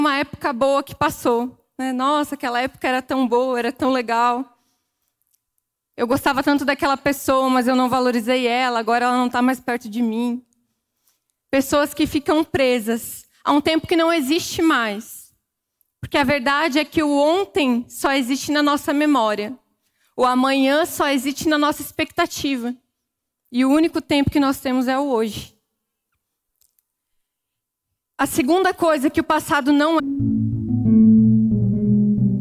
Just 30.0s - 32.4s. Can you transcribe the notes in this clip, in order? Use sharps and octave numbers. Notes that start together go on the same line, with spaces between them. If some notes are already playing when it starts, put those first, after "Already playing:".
Already playing: C#4
A2
A2
B3
A2 A3
A#2
A#2 G#3
G3
G#3
B2
B2 G3